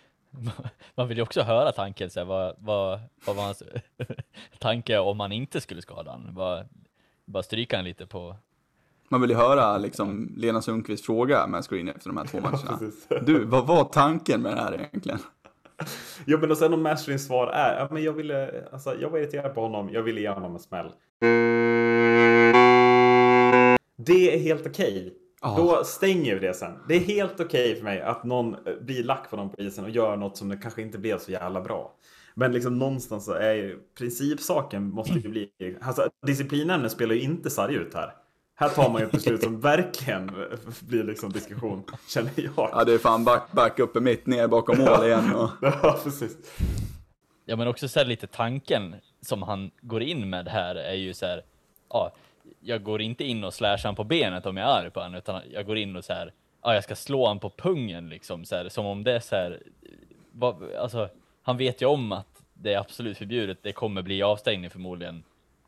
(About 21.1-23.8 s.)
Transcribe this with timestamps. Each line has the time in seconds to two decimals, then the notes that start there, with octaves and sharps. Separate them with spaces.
21.23 A#2
22.53 B2
23.52 B2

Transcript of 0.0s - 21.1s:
Man vill ju också höra tanken, så här, vad, vad, vad var hans tanke om man inte skulle skada han? Bara, bara stryka han lite på... Man vill ju höra liksom Lena Sundqvist fråga Mascarene efter de här två matcherna. precis. Du, vad var tanken med det här egentligen? Ja, men och sen om Mashrins svar är ja, men jag ville, alltså, jag var irriterad på honom, jag ville ge honom en smäll.